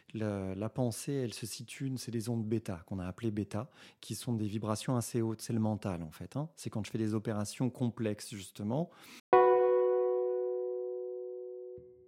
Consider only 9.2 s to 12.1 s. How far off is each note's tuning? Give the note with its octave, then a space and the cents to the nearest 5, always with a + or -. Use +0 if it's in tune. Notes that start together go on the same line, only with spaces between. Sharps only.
F#4 -5 B4 +0